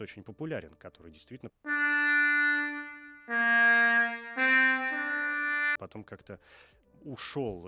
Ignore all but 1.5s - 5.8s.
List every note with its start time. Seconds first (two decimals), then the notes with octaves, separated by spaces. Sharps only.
1.67 D4
3.30 A#3
4.38 C4
4.93 D4